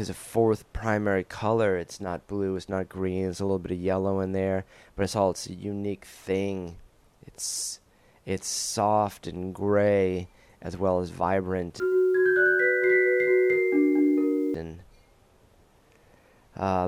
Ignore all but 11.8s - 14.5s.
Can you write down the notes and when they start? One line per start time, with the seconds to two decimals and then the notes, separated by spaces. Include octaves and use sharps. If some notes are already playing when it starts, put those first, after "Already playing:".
Already playing: F#4 F6
11.92 F#4
12.14 F#4 G#6
12.26 G6
12.36 D5 F#6
12.46 G6
12.59 B4 B6
12.82 F#4 C7
12.90 B6
13.05 B4
13.20 C7
13.27 F#4
13.50 A#4 C7
13.72 D4
13.95 D4
14.18 A#4